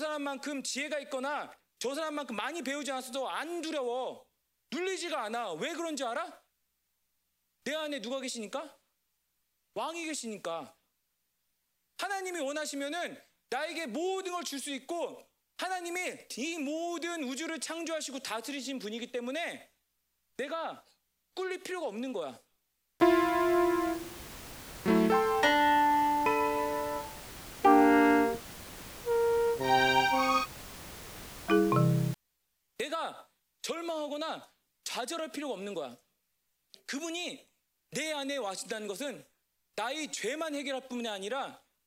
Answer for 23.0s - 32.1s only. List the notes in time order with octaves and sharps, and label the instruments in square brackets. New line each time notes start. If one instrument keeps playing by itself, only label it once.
[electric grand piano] E4 F4
F#3 A3 E4
A4 G5 C6
[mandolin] D4 [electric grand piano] A#6
[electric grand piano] A4 B5 D#7
[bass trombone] A#3 [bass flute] D4 [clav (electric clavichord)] G4
[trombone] A#4
[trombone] C3 [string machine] G5 A#5
[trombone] C4 [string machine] C#6 D#6
[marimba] G3 E4 G#4
C3 E3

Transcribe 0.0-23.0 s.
사람만큼 지혜가 있거나 저 사람만큼 많이 배우지 않았어도 안 두려워. 눌리지가 않아. 왜 그런지 알아? 내 안에 누가 계시니까? 왕이 계시니까. 하나님이 원하시면은 나에게 모든 걸줄수 있고 하나님이 이 모든 우주를 창조하시고 다스리신 분이기 때문에 내가 꿀릴 필요가 없는 거야.